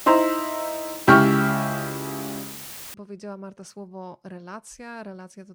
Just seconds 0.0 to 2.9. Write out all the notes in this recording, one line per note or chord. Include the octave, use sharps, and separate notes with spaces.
D#4 E4 C5 A#5
C#2 E4 G4 G5 C#6 F6